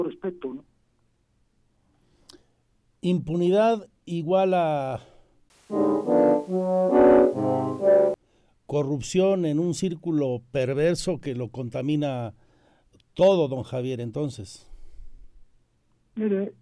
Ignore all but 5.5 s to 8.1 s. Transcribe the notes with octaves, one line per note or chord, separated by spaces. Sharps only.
A2 D3 G3 G#3 A#3 D#4
D3 D#3 F3 B3 D4 A4
F#3
F#3 B3 C#4 D4 F#4 G#4
G#2 C3
D2 G3 D5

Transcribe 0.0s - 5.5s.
respeto. ¿no? Impunidad igual a